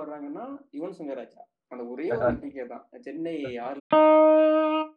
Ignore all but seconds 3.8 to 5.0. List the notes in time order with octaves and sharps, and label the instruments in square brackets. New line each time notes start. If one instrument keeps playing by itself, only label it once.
[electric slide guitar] D#4